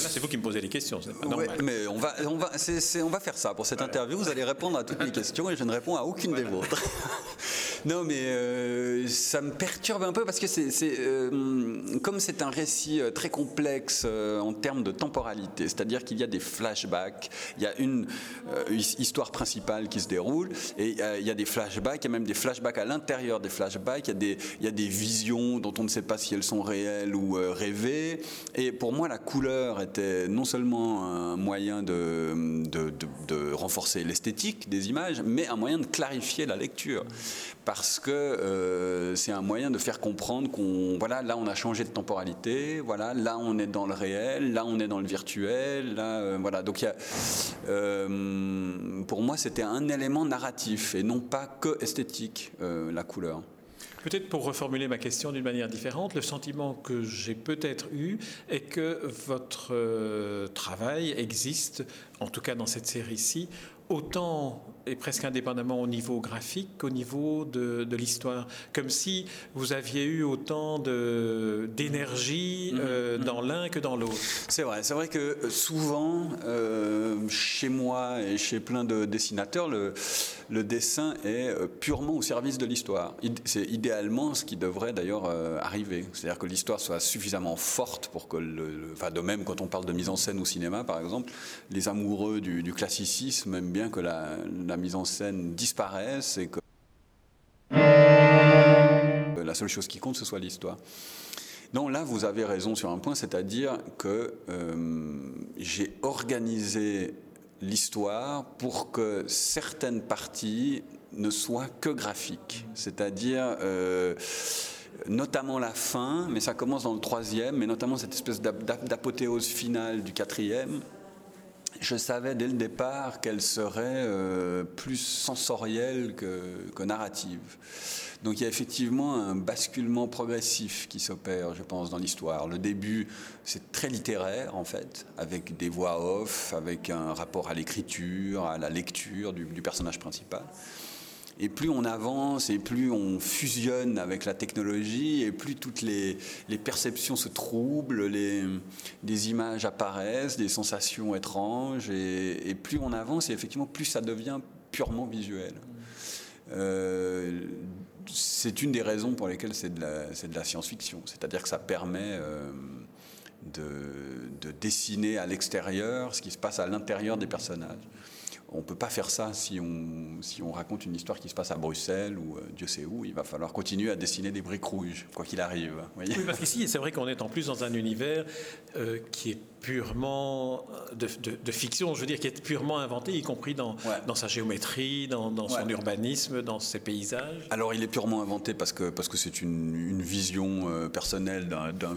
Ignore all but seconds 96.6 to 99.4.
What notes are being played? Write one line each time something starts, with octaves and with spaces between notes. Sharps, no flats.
D3 D#3 D4